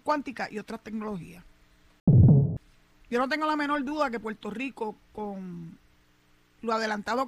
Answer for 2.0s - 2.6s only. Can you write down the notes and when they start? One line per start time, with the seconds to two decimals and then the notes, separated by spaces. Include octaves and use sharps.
2.07 B2
2.13 G#2
2.18 E2
2.23 G#2
2.28 C#3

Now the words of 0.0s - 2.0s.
cuántica y otras tecnologías.